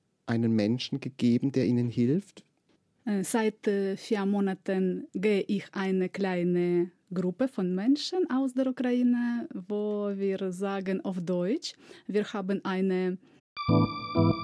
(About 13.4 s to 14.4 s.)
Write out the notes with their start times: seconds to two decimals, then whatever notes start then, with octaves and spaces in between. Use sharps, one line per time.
13.57 D6
13.68 A2 E3 B3 D4
14.15 G#2 E3 B3 E4